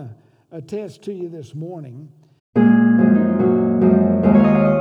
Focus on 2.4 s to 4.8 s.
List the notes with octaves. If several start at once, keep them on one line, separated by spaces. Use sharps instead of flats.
A#2 G#3 G#4
F#2 F3 G#3
D#4
F4
A#2 F#3 F#4
F#2 F3 G#3
D#2 D#3 G#3 F4
C#5
D#5 F5
F5
D#5